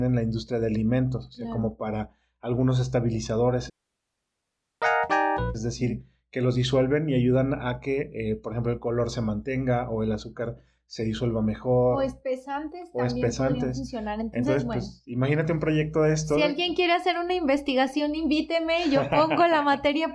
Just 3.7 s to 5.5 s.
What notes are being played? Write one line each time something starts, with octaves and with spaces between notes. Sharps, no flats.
A#4 D#5 F5 F#5 G#5 A#5
D#4 G4 D5 G5 G#5 A#5
A#1 B4